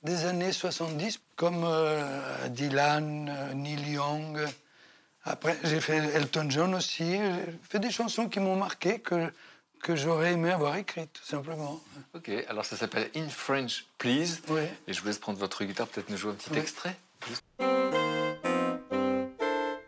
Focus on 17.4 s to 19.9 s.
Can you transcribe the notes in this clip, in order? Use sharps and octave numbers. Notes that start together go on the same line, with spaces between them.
G3 B3 C4
D#3 A#3 C5
F3 B3 C4 D#4
G2 C4
D4 E4 A4 A#4 C5